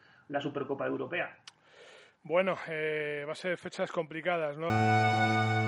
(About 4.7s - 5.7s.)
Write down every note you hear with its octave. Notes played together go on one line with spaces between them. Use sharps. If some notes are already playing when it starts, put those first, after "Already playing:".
Already playing: A2 F#5
A2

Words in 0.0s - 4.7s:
la Supercopa Europea. Bueno, eh, va a ser fechas complicadas, ¿no?